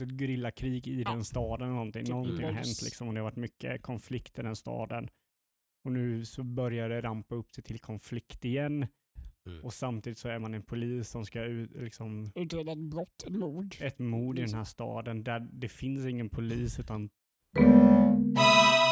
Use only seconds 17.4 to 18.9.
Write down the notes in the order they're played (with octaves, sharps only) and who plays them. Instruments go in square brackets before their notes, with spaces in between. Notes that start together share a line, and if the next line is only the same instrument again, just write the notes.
[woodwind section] D#2 G3 [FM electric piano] D3 G#3 A#3 [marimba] B3 B4
[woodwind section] C3 [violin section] E5 B5 D#6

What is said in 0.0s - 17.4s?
ett gerillakrig i ja. den staden. Någonting typ någonting har hänt liksom, och det har varit mycket konflikt i den staden. Och nu så börjar det rampa upp sig till konflikt igen. Mm. Och samtidigt så är man en polis som ska liksom, utreda ett brott, ett mord. Ett mord i den här staden där det finns ingen polis utan